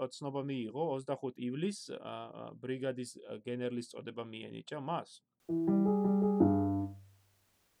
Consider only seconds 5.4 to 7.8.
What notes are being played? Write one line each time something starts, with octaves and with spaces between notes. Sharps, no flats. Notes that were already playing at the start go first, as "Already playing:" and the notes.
E3
G3
G#4
G3
G#4
G2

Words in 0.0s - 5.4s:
ცნობა მიიღო 25 ივლისს ბრიგადის გენერლის წოდება მიენიჭა მას.